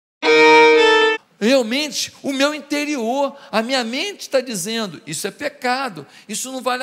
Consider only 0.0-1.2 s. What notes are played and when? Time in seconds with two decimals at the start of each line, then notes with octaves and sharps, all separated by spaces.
0.23 D#4 A#4
0.77 A4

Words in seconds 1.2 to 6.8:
realmente o meu interior, a minha mente está dizendo: isso é pecado, isso não vale